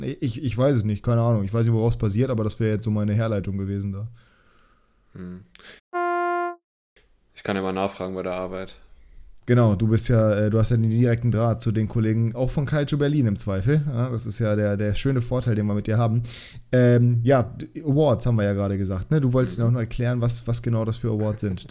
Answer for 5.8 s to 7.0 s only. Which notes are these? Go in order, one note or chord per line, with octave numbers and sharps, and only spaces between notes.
F4